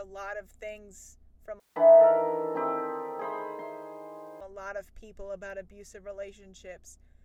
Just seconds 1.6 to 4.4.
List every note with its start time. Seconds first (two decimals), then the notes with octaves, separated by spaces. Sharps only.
1.76 D#3 E3 D4 B5
2.01 A4 A#4
2.55 C4 D#4 G4
3.19 G#4 C5 B5
3.59 C6